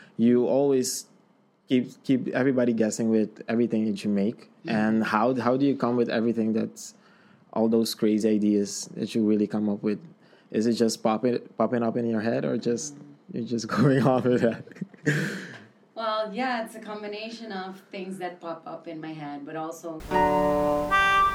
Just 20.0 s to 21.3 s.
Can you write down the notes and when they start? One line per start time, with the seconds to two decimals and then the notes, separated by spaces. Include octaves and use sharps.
20.11 D3 F#3 A#5
20.91 G4 D6